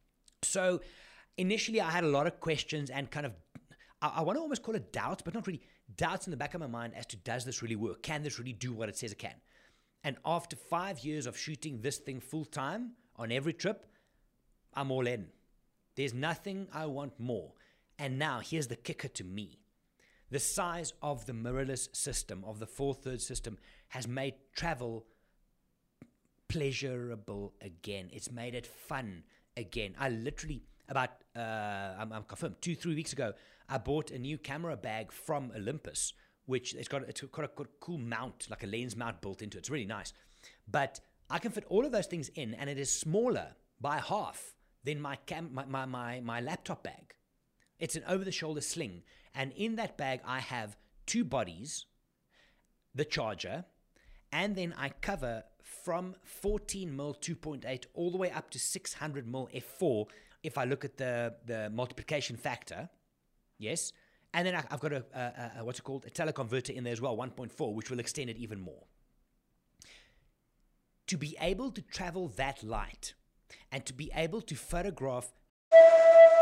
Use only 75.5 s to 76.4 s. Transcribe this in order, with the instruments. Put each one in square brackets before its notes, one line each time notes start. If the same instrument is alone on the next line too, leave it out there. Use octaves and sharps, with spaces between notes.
[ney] E5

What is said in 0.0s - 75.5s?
So initially, I had a lot of questions and kind of, I, want to almost call it doubts, but not really doubts in the back of my mind as to does this really work? Can this really do what it says it can? And after five years of shooting this thing full time on every trip, I'm all in. There's nothing I want more. And now here's the kicker to me. The size of the mirrorless system, of the four third system, has made travel pleasurable again. It's made it fun again. I literally, about, uh, I'm, I'm confirmed, two, three weeks ago, I bought a new camera bag from Olympus, which it's got, it's a, got a cool mount, like a lens mount built into it. It's really nice. But I can fit all of those things in, and it is smaller by half than my, cam- my, my, my, my laptop bag. It's an over the shoulder sling. And in that bag, I have two bodies, the charger, and then I cover from 14 mil 2.8 all the way up to 600 mil f4 if I look at the, the multiplication factor. Yes. And then I've got a, a, a what's it called? A teleconverter in there as well, 1.4, which will extend it even more. To be able to travel that light and to be able to photograph